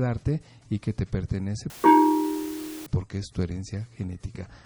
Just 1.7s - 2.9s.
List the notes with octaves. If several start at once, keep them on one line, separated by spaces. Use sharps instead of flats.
D#4 F4 G4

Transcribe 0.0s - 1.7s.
darte y que te pertenece